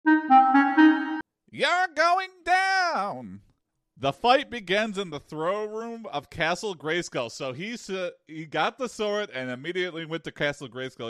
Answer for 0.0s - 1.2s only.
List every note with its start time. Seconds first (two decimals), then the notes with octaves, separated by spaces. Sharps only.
0.06 D#4
0.30 C4
0.54 C#4
0.77 D#4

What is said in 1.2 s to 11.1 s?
You're going down. The fight begins in the throne room of Castle Grayskull. So he's uh, he got the sword and immediately went to Castle Grayskull.